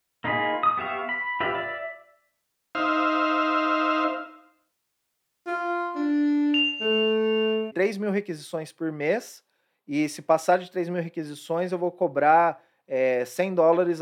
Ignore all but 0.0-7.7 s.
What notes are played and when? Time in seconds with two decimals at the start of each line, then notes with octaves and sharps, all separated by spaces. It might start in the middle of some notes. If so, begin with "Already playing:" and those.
0.24 A#3 D#4 F4 G#4 B5
0.63 D#6
0.77 B3 G4 E5 F5 C#6
1.09 B5
1.40 F4 G4 B4 E5
1.55 D5 E5
2.75 D#4 C5 E5 F5
5.47 F4
5.95 D4
6.54 F7
6.81 A3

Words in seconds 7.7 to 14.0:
3 mil requisições por mês, e se passar de 3 mil requisições, eu vou cobrar é, 100 dólares